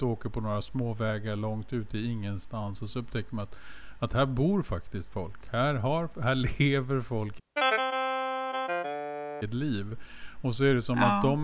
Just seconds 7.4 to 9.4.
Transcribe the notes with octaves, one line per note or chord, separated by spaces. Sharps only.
D4
C4
A3
C4
C4
C4
F3
D3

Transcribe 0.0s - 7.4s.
och åker på några småvägar långt ute i ingenstans och så upptäcker man att, att här bor faktiskt folk. Här, har, här lever folk